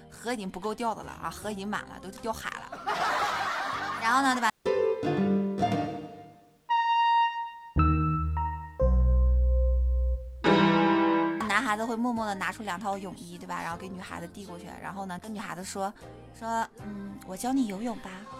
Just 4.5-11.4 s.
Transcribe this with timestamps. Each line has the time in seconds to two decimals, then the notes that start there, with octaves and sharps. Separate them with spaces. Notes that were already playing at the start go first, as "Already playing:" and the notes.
4.65 G4 A4 B4 C5
5.03 D3 D#3 F4
5.17 G3
5.58 D#2 A2 D#3 F5
5.72 D#3 D4 D#4
6.70 A#5
7.76 D#2 D#3 E6
8.37 A#5
8.80 B1 C5
10.44 G#2 E3 G3 E4